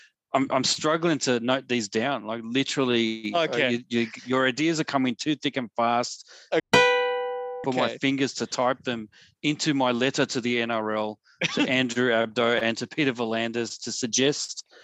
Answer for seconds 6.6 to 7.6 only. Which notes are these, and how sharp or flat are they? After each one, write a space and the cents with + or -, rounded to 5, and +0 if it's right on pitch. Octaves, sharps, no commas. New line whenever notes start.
B4 +0 G5 +0